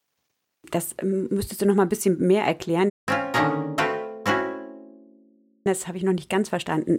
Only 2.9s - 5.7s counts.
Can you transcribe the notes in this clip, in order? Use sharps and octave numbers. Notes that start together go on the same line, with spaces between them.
C4 C#4 F4
D3 D#3 A#3 C#4 G#4 A#4
A3 C4 F4 F#4 B4 G5
C4 C#4 E4 F#4